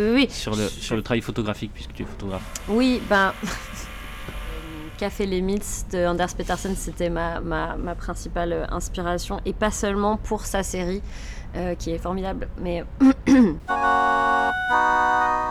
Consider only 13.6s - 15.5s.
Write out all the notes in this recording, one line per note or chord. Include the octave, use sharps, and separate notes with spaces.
A#3 C#4 F#4 F#5
G#5
F#5
B3 D#4 F#4
D#5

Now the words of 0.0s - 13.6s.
oui, oui. sur le, sur le travail photographique, puisque tu es photographe. Oui, ben. Café Les Mythes de Anders Petersen, c'était ma, ma, ma principale euh, inspiration, et pas seulement pour sa série, euh, qui est formidable, mais